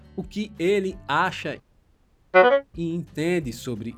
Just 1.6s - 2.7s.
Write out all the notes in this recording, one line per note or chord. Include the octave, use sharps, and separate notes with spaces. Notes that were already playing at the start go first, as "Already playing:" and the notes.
F#3
B3
C#4